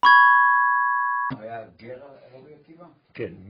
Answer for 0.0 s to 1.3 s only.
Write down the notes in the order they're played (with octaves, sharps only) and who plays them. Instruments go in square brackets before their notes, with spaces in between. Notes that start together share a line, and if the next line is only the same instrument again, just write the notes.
[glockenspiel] B5 C#6 G#6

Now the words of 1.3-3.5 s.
היה גר רבי עקיבא? כן,